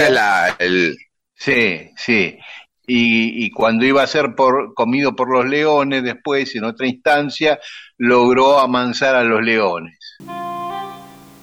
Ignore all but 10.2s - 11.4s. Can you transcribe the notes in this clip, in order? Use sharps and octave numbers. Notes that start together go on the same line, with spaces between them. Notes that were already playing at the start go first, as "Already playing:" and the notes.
Already playing: C#3 E3 G3
F4
G4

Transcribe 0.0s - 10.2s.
esa es la. El, Sí, sí. Y, y cuando iba a ser por, comido por los leones, después, en otra instancia, logró amansar a los leones.